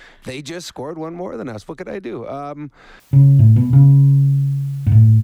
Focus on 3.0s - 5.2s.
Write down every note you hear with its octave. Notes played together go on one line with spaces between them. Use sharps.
C#3
A2
B2
C#3
G#2
A2